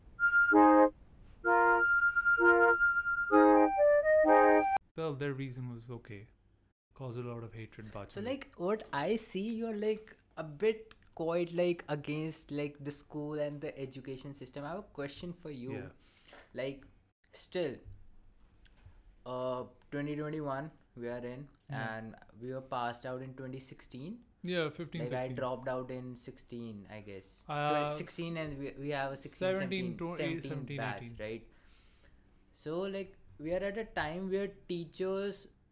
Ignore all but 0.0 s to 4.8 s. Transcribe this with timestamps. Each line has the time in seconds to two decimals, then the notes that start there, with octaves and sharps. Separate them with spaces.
0.20 F6
0.51 D#4 G#4 C5
1.44 F4 A#4 F6
2.38 F4 A#4
3.31 D#4 G#4 C5 D#6
3.54 G5
3.78 D5
4.01 D#5
4.24 D#4 G#4 C5 G5